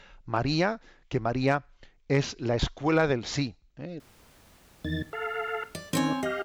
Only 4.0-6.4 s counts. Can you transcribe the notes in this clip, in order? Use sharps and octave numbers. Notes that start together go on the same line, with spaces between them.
E2 D#3 A6
A4 F5
D5
D#3 C4 C#4 C#5 G#5
G4 D#5 F5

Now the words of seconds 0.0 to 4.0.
María, que María es la escuela del sí, ¿eh?